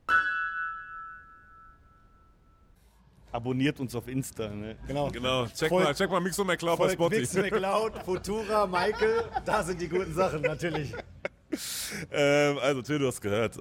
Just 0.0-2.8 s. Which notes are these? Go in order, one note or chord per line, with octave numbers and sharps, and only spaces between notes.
E6 F#6 G#6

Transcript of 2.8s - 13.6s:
abonniert uns auf Insta. Ne? Genau. Genau, check Voll- mal, check mal Mixo McCloud bei Folgt Mix Spotify. McLeod, Futura, Michael, da sind die guten Sachen natürlich. Ähm, also Till, du hast gehört.